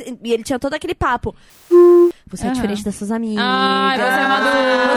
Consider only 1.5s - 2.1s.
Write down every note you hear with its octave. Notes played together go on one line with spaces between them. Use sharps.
F4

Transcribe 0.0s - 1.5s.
E ele tinha todo aquele papo.